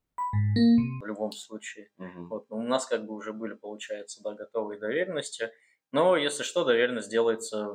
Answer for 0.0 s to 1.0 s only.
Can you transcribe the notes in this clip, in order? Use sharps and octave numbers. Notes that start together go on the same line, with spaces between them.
B5
G#2
A#3
C3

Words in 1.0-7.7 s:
в любом случае. Угу. Вот, но у нас как бы уже были, получается, да, готовые доверенности. Но, если что, доверенность делается